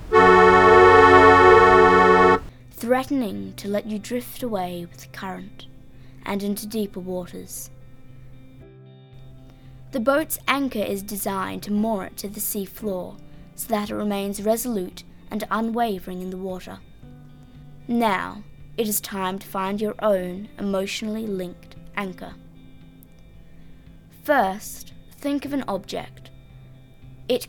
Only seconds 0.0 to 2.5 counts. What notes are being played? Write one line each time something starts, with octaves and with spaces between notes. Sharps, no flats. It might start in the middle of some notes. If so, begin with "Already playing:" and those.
F#2 F#4 A4